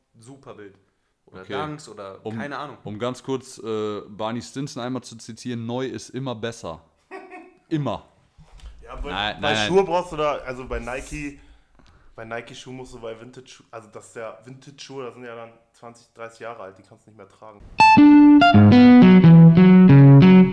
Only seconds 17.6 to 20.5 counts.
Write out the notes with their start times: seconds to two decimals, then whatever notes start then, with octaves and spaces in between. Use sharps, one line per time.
17.80 A5
17.98 D4
18.41 F5
18.54 G#2
18.72 B3
19.02 F#3
19.24 E3
19.57 F#3
19.89 C#3
20.22 F#3